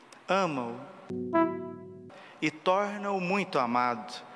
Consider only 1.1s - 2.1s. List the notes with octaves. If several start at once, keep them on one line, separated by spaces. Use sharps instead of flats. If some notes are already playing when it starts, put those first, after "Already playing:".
Already playing: G#2 F#3 B3
F#3 E4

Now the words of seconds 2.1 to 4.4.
e torna-o muito amado.